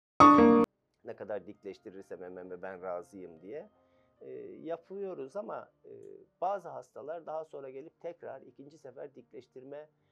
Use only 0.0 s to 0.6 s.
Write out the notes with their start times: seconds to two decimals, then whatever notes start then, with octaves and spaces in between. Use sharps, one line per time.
0.20 D4 C#6 D#6
0.38 A#3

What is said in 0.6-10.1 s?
ne kadar dikleştirirse mememe ben razıyım diye e, yapıyoruz ama e, bazı hastalar daha sonra gelip tekrar ikinci sefer dikleştirme